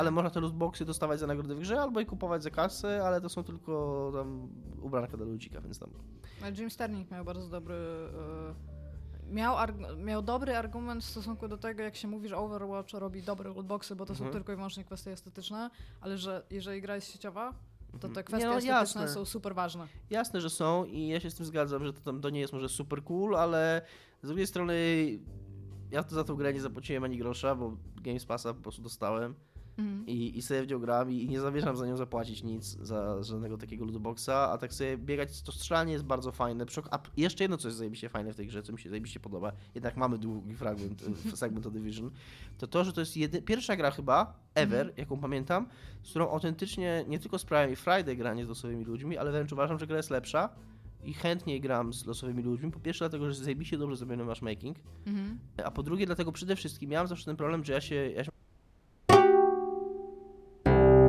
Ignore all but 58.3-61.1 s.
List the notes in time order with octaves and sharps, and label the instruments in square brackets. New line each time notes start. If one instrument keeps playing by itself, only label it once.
[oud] F#4 G4
[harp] C2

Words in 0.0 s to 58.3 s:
ale można te lootboxy dostawać za nagrody w grze, albo i kupować za kasę, ale to są tylko tam ubranka dla ludzika, więc tam... Jim Sterling miał bardzo dobry... Yy, miał, miał dobry argument w stosunku do tego, jak się mówi, że Overwatch robi dobre lootboxy, bo to mhm. są tylko i wyłącznie kwestie estetyczne, ale że jeżeli gra jest sieciowa, to te kwestie nie, no, estetyczne są super ważne. Jasne, że są i ja się z tym zgadzam, że to, tam, to nie jest może super cool, ale z drugiej strony ja to za tą grę nie zapłaciłem ani grosza, bo Games Passa po prostu dostałem. Mhm. I, I sobie gram i, nie zamierzam za nią zapłacić nic, za żadnego takiego lootboxa, a tak sobie biegać, to strzelanie jest bardzo fajne. A jeszcze jedno, co jest zajebiście fajne w tej grze, co mi się zajebiście podoba, jednak mamy długi fragment, segment o Division, to to, że to jest jedy... pierwsza gra chyba, ever, mhm. jaką pamiętam, z którą autentycznie nie tylko sprawia mi Friday granie z losowymi ludźmi, ale wręcz uważam, że gra jest lepsza i chętniej gram z losowymi ludźmi. Po pierwsze dlatego, że zajebiście dobrze zrobiony matchmaking, mhm. a po drugie dlatego przede wszystkim miałem zawsze ten problem, że ja się, ja się